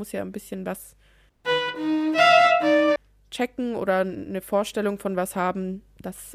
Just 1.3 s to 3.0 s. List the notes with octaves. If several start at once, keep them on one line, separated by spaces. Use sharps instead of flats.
B4
D#4
E5 F5
D#4 D5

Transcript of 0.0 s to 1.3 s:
muss ja ein bisschen was